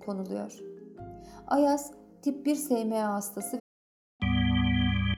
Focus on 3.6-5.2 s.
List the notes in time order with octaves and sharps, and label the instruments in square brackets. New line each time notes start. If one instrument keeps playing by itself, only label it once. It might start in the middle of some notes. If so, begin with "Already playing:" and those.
[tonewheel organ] D2 G#2 G3 [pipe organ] B3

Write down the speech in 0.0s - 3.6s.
konuluyor. Ayaz tip 1 SMA hastası